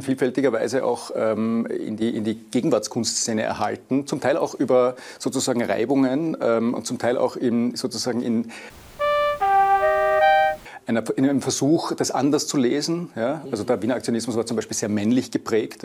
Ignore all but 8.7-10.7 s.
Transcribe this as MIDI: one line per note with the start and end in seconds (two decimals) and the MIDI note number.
9.00 9.34 74
9.41 10.19 67
9.41 9.79 79
9.81 10.51 75
10.21 10.50 79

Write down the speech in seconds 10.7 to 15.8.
einer, in einem Versuch, das anders zu lesen. Ja? Also der Wiener Aktionismus war zum Beispiel sehr männlich geprägt.